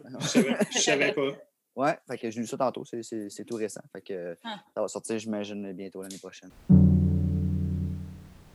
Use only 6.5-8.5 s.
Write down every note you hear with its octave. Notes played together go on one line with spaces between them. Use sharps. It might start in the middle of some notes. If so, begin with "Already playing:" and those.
F2 D3 F#3